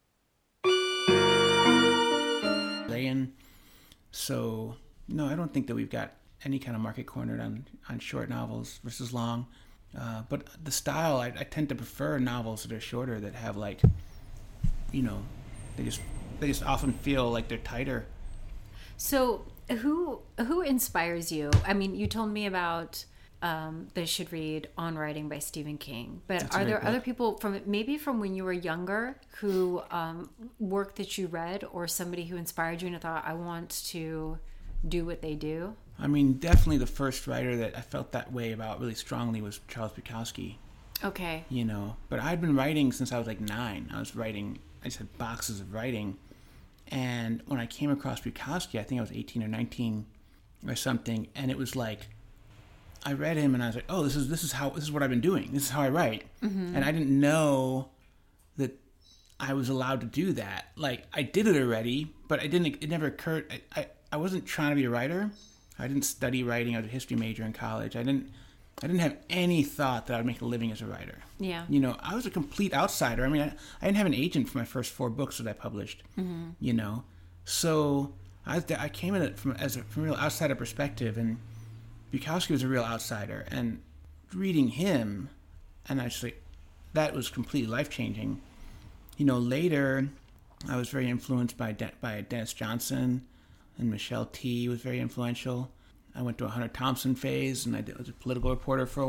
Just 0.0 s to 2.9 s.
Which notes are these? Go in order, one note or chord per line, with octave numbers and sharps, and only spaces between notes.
F#4 D6 F#6
G1 F#4 A#4 D#7
B3 E4
D4
G#3 D4 D#4 F6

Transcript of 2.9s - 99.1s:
Chilean. So, no, I don't think that we've got any kind of market cornered on, on short novels versus long. Uh, but the style, I, I tend to prefer novels that are shorter that have like, you know, they just they just often feel like they're tighter. So who who inspires you? I mean, you told me about um, they should read On Writing by Stephen King, but That's are there other people from maybe from when you were younger who um, work that you read, or somebody who inspired you and thought, I want to do what they do? I mean, definitely the first writer that I felt that way about really strongly was Charles Bukowski. Okay. you know. But I'd been writing since I was like nine. I was writing, I just had boxes of writing. And when I came across Bukowski, I think I was 18 or 19 or something, and it was like, I read him and I was like, oh, this is this is how this is what I've been doing. This is how I write. Mm-hmm. And I didn't know that I was allowed to do that. Like I did it already, but I didn't. It never occurred. I, I, I wasn't trying to be a writer. I didn't study writing. I was a history major in college. I didn't. I didn't have any thought that I would make a living as a writer. Yeah. You know, I was a complete outsider. I mean, I, I didn't have an agent for my first four books that I published. Mm-hmm. You know, so I, I came at it from as a from a real outsider perspective, and Bukowski was a real outsider. And reading him, and I just like that was completely life changing. You know, later I was very influenced by De- by Denis Johnson, and Michelle Tea was very influential. I went to a Hunter Thompson phase, and I was a political reporter for a